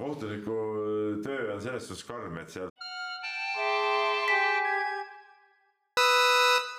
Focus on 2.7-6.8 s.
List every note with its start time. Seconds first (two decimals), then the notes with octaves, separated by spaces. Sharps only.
2.81 F#5 F6
3.23 G5 A5
3.57 G#4 E5 C6 D6
4.28 G4 G#5 B6
4.64 G#6
5.97 B4 D#6 E6